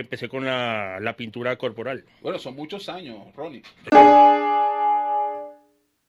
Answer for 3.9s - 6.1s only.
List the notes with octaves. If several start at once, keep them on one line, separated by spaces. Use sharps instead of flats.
D4 G#4